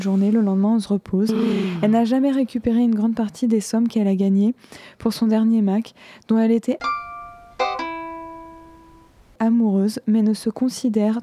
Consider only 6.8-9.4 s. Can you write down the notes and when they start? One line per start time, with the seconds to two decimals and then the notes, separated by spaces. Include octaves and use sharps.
6.81 F5 D6
7.59 G4 C5 D#5 F#5
7.79 E4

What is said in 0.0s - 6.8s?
journée, le lendemain on se repose. Elle n'a jamais récupéré une grande partie des sommes qu'elle a gagnées pour son dernier Mac, dont elle était